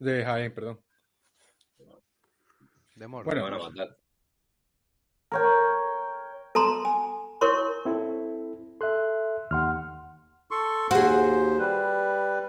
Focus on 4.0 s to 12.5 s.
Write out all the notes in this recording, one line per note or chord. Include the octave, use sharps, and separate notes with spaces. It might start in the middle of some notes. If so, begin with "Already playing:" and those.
A#4 C#5 G5
A4 A5 A#5 C6
G#5
E4 A#4 C#5 C6 C#6
C4 E4 A4
A4 E5 C6 F#6
D#2 F#5 C6 F6
A4 C6 C#6
D#2 F#4 G#4 C5
G3 B4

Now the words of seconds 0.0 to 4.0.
De Jaén, perdón. De. Me Bueno, van a matar.